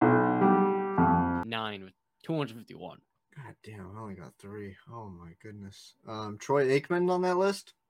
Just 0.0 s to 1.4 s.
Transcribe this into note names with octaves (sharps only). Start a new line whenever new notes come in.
B1
G3
F2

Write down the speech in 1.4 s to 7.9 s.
nine with 251. God damn, I only got three. Oh my goodness. Um, Troy Aikman on that list.